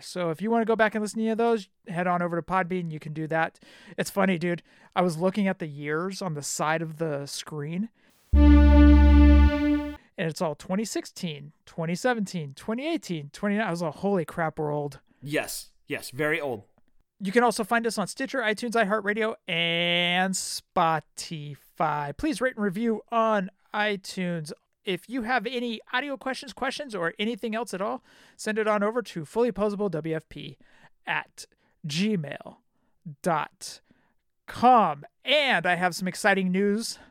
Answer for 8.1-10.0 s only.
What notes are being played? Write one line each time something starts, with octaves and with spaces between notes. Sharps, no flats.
C#2 D4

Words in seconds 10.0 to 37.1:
and it's all 2016, 2017, 2018, 29. I was like, holy crap, we're old. Yes. Yes. Very old. You can also find us on Stitcher, iTunes, iHeartRadio, and Spotify. Please rate and review on iTunes. If you have any audio questions, questions, or anything else at all, send it on over to fullyposeablewfp at gmail.com. And I have some exciting news.